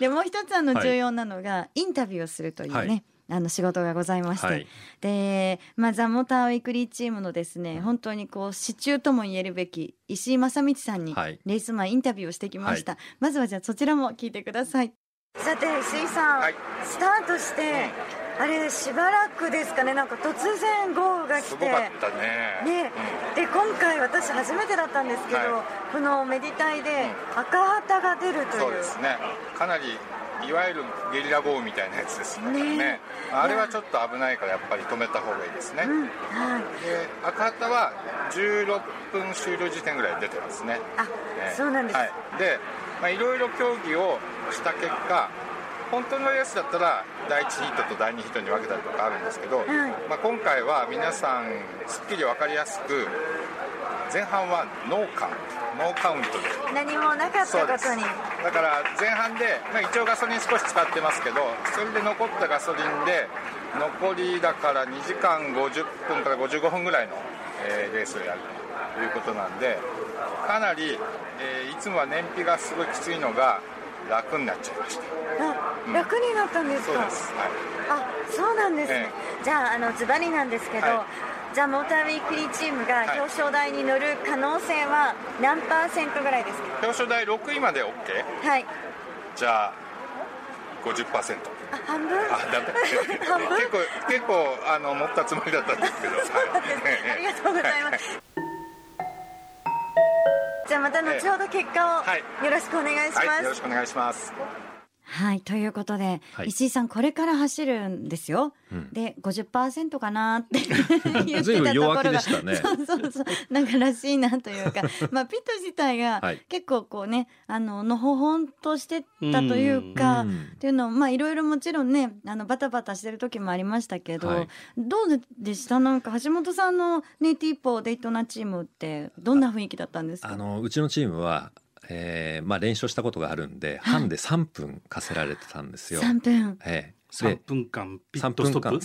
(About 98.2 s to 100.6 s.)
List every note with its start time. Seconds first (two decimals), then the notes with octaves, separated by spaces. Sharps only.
98.37 E4
99.00 F#5
99.66 A#5
99.97 E5
100.26 C#5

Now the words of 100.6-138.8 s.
じゃあまた後ほど結果をはい。よろしくお願いします。はいよろしくお願いしますはい、ということで、はい。石井さんこれから走るんですよ。うん。で、50%かなって 言ってたところが。ね。そうそうそう。なんからしいなというか、 まあ、ピット自体がはい。結構こうね、あの、のほほんとしてたというか、うん。っていうのを、まあ、いろいろもちろんね、あの、バタバタしてる時もありましたけど、はい。どうでした？なんか、橋本さんのネイティーポーデイトナチームって、どんな雰囲気だったんですか？あのうちのチームは、えーまあ、練習したことがあるんで、ハンデ3分課せられてたんですよ。3分。ええ。3で分間ピ3ットストップ？